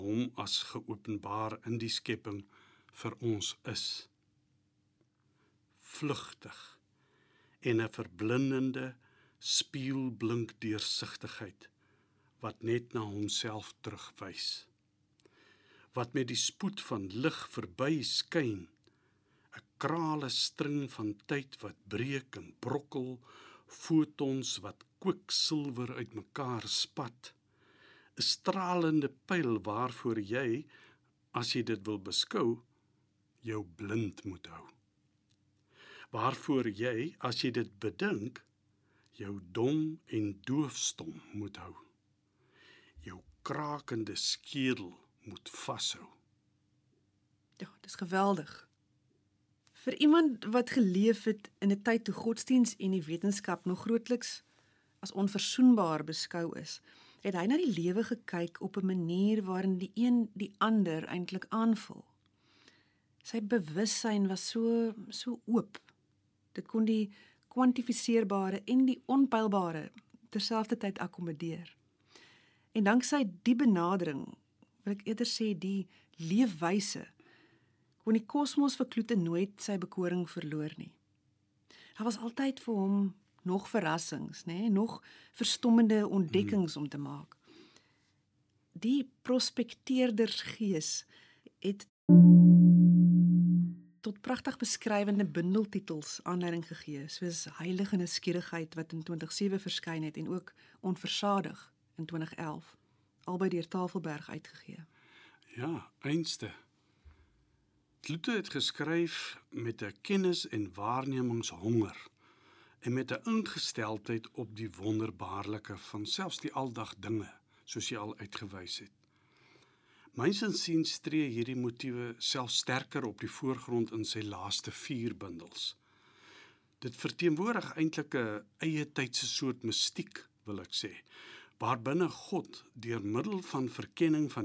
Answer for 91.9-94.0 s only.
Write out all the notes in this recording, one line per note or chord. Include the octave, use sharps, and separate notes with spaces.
F3 D4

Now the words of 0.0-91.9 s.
hom as geopenbaar in die skepping vir ons is. Vlugtig en 'n verblindende spieelblink deursigtigheid wat net na homself terugwys. Wat met die spoed van lig verby skyn 'n krale string van tyd wat breek en brokkel fotons wat kwiksilwer uitmekaar spat 'n stralende pyl waarvoor jy as jy dit wil beskou jou blind moet hou. Waarvoor jy as jy dit bedink jou dom en doofstom moet hou. Jou krakende skedel moet vashou. Ja, dis geweldig. Vir iemand wat geleef het in 'n tyd toe godsdiens en die wetenskap nog grootliks as onverzoenbaar beskou is, het hy na die lewe gekyk op 'n manier waarin die een die ander eintlik aanvul. Sy bewussyn was so so oop. Dit kon die kwantifiseerbare en die onpylbare terselfdertyd akkommodeer. En danksy die benadering, wil ek eerder sê die leefwyse, kon die kosmos vir Kloete nooit sy bekoring verloor nie. Daar was altyd vir hom nog verrassings, nê, nee? nog verstommende ontdekkings hmm. om te maak. Die prospekteerdersgees het